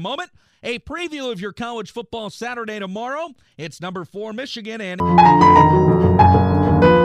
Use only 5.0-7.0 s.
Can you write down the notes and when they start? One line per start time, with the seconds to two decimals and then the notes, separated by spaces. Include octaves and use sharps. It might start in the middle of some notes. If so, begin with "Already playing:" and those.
Already playing: F2 B5
5.09 F3
5.18 G#5
5.25 D3 A#5
5.41 F1 B5
5.56 D#3 A#5
5.72 F#3
5.88 F2
6.03 F#1
6.19 F#1 G#5
6.34 F#1
6.50 D3
6.67 D#2
6.81 F3 B4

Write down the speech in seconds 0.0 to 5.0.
a moment. A preview of your college football Saturday tomorrow. It's number four Michigan and